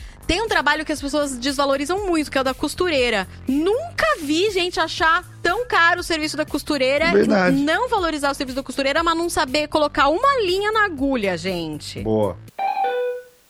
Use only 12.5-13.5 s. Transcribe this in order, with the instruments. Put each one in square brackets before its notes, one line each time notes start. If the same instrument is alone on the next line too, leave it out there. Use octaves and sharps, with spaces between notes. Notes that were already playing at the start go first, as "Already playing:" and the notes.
[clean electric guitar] G5
G#5
G5
B4